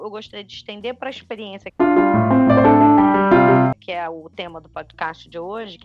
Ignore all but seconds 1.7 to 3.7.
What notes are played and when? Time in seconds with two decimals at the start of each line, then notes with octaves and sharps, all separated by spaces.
1.79 D4 F4
1.96 G3 F4
2.14 A2
2.30 C4
2.47 A2 D5
2.57 C5
2.64 D4 A4
2.81 D4
2.98 G3 G4
3.14 G3
3.31 C3 F4
3.48 C3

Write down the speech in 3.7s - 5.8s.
que é o tema do podcast de hoje, que